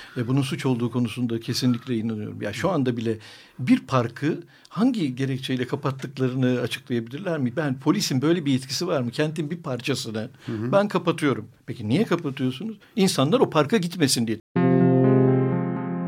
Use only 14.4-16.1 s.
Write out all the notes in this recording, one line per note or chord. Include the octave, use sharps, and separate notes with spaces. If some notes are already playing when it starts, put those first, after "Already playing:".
C3 F3
F3
G#3
C4
F3
F3